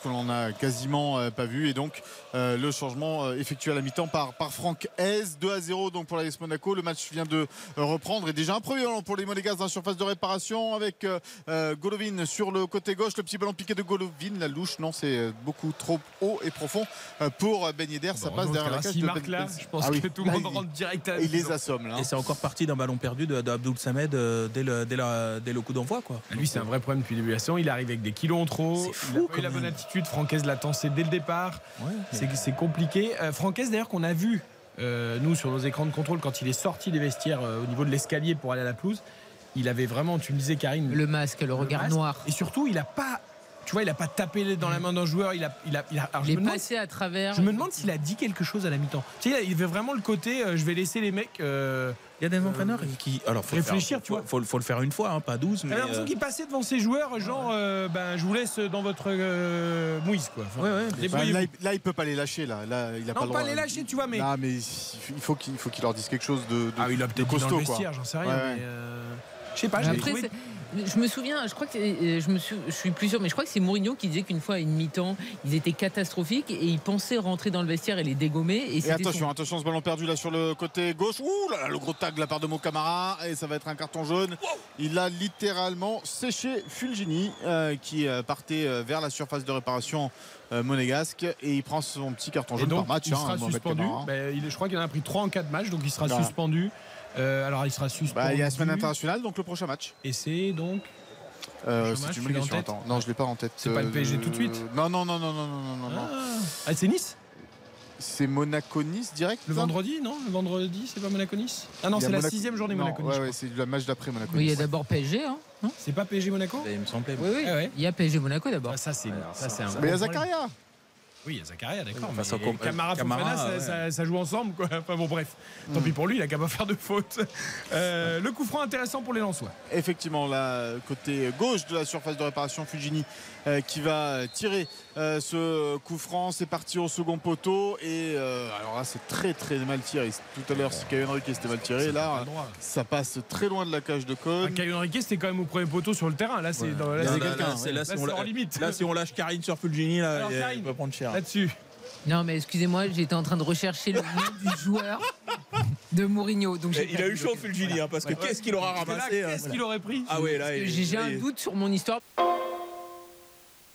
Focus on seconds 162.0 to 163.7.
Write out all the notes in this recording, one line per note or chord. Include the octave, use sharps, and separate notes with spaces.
F4 C5 D#5